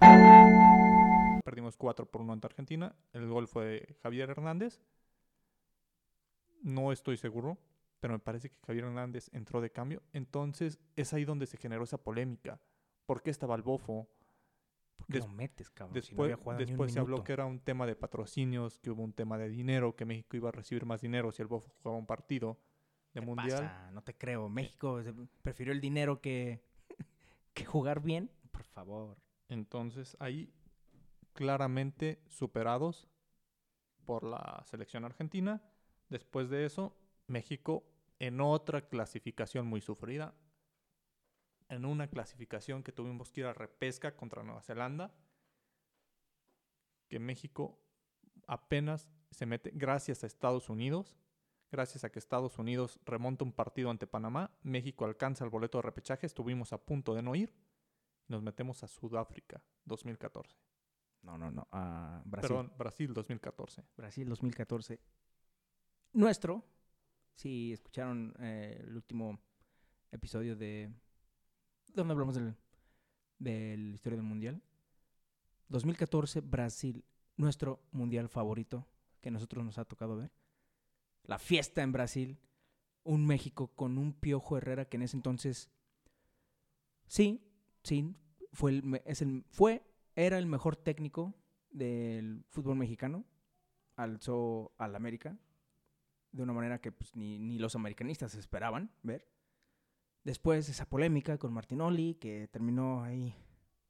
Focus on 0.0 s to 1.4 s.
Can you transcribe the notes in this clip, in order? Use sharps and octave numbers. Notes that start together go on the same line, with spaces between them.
F#3 A3 F#5 A5 C7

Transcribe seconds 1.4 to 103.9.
Perdimos 4 por 1 ante Argentina. El gol fue de Javier Hernández. No estoy seguro, pero me parece que Javier Hernández entró de cambio. Entonces es ahí donde se generó esa polémica. ¿Por qué estaba el bofo? ¿Por metes, cabrón? Después, después se habló que era un tema de patrocinios, que hubo un tema de dinero, que México iba a recibir más dinero si el Bofo jugaba un partido de mundial. No te creo. México prefirió el dinero que, que jugar bien. Por favor. Entonces ahí claramente superados por la selección argentina. Después de eso, México en otra clasificación muy sufrida, en una clasificación que tuvimos que ir a repesca contra Nueva Zelanda, que México apenas se mete gracias a Estados Unidos, gracias a que Estados Unidos remonta un partido ante Panamá, México alcanza el boleto de repechaje, estuvimos a punto de no ir, nos metemos a Sudáfrica 2014. No, no, no, a Brasil. Perdón, Brasil 2014. Brasil 2014. Nuestro, si escucharon eh, el último episodio de donde hablamos del, de la historia del mundial. 2014, Brasil, nuestro mundial favorito que a nosotros nos ha tocado ver. La fiesta en Brasil. Un México con un Piojo Herrera que en ese entonces, sí, sí, fue, el, es el, fue era el mejor técnico del fútbol mexicano. Alzó al América de una manera que pues, ni, ni los americanistas esperaban ver. Después esa polémica con Martinoli, que terminó ahí.